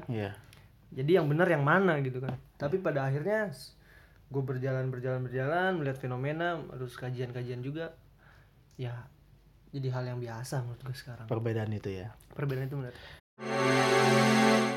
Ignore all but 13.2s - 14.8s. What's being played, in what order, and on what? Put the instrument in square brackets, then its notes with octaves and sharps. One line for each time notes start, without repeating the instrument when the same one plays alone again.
[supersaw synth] C3 A3 F#4 G4 C#5 C7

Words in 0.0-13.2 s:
Iya. jadi yang benar yang mana gitu kan tapi pada akhirnya gue berjalan berjalan berjalan melihat fenomena terus kajian-kajian juga ya jadi hal yang biasa menurut gue sekarang Perbedaan itu ya. perbedaan itu menurut.